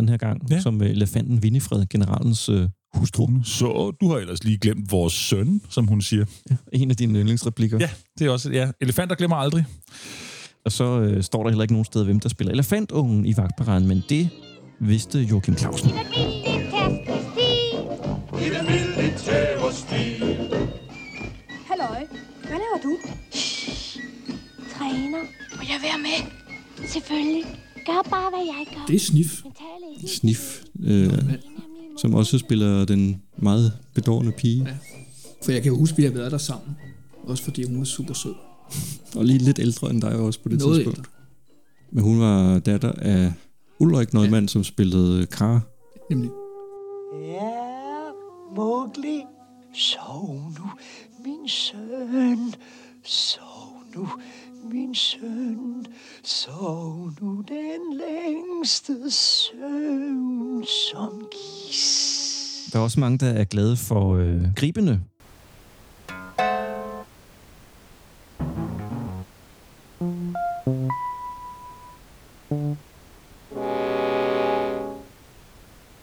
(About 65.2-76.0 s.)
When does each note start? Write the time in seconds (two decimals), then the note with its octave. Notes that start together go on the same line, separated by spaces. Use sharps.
66.09 F#2
66.38 G#3 A3 C5 E5 F#5
68.40 C#2 D3 E3 B3
68.54 D#2 A2 C#3 E3
68.66 F2 A#2
68.79 G#2
68.91 A#2 C#3
69.07 F#2
70.01 F3
70.35 F5
70.67 C3
70.90 B5
72.51 D3
73.52 B2 G#3 C#4 G4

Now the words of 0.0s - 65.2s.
den her gang, ja. som elefanten Winifred, generalens øh, hustru. Så du har ellers lige glemt vores søn, som hun siger. Ja, en af dine yndlingsreplikker. Ja, det er også, ja. Elefanter glemmer aldrig. Og så øh, står der heller ikke nogen steder, hvem der spiller elefantungen i vagtparaden, men det vidste Joachim Clausen. Halløj, hvad laver du? Træner. Må jeg være med? Selvfølgelig. Gør bare, hvad jeg gør. Det er Snif. Snif, øh, som også spiller den meget bedårende pige. Ja. For jeg kan huske, at vi har været der sammen. Også fordi hun var super sød. Og lige lidt ældre end dig også på det Noget tidspunkt. Ældre. Men hun var datter af Ulrik Neumann, ja. som spillede Kara. Nemlig. Ja, Mowgli. Sov nu, min søn. Sov nu, min søn. Sov nu den længste søvn, som gis. Der er også mange, der er glade for øh, gribende,